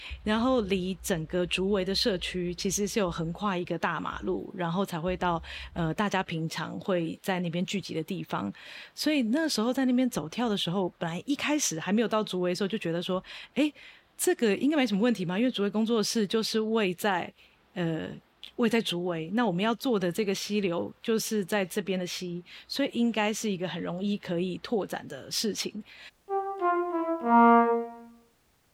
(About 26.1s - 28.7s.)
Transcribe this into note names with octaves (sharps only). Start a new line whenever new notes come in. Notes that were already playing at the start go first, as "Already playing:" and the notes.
G4
F4
E4
A#3